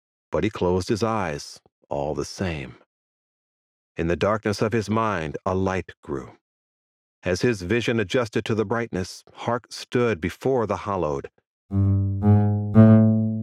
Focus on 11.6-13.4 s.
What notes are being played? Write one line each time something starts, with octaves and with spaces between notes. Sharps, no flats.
G2
G#2
A2